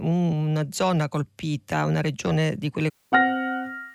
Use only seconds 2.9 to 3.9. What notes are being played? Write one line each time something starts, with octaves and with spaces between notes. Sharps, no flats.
C4 F#5 F6 A#6